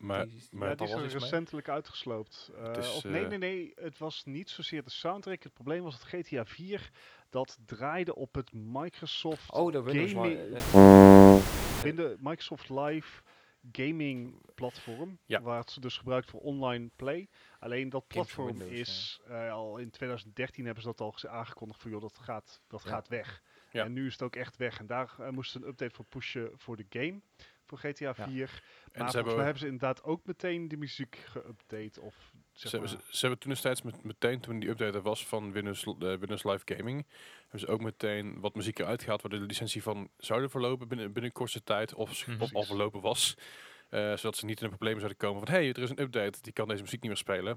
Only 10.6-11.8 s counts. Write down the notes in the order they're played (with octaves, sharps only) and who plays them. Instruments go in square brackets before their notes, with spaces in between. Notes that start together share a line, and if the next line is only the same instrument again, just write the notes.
[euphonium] G2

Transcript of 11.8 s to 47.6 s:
Winde- Microsoft Live gaming platform. Ja. Waar het dus gebruikt voor online play. Alleen dat platform Windows, is eh, al in 2013 hebben ze dat al aangekondigd van joh, dat gaat, dat Ja. gaat weg. Ja. En nu is het ook echt weg. En daar eh, moesten ze een update voor pushen voor de game. Voor GTA Ja. 4. En Maar ze volgens hebben, mij hebben ze inderdaad ook meteen de muziek geüpdate. Of ze, zeg hebben, maar, ze, ze hebben toen destijds met, meteen, toen die update er was van Windows, eh, Windows Live Gaming, hebben ze ook meteen wat muziek eruit gehaald waar de licentie van zouden verlopen binnen, binnen kortste tijd of, Mhm. of al verlopen was. Eh, zodat ze niet in de problemen zouden komen van, hé, hey, er is een update, die kan deze muziek niet meer spelen.